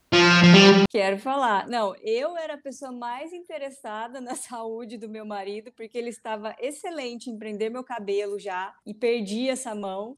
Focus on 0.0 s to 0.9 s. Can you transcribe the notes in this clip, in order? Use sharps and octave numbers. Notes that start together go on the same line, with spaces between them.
F3
F3
G3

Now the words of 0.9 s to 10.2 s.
Quero falar. Não, eu era a pessoa mais interessada na saúde do meu marido, porque ele estava excelente em prender meu cabelo já e perdi essa mão.